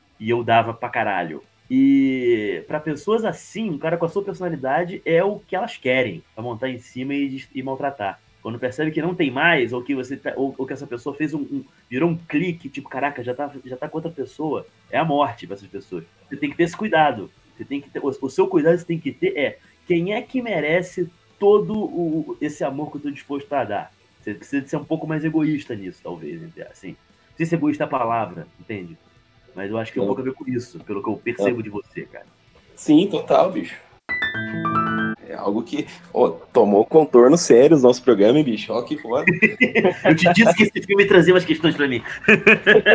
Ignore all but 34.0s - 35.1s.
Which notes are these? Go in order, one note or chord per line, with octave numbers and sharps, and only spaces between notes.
B6
A6
A2 G6
E3
D6
A2 E6
A3 F#6
G6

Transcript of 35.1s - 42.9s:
É algo que oh, tomou contorno sério os nossos programas, bicho. Ó, que foda. eu te disse que esse filme trazia umas questões pra mim.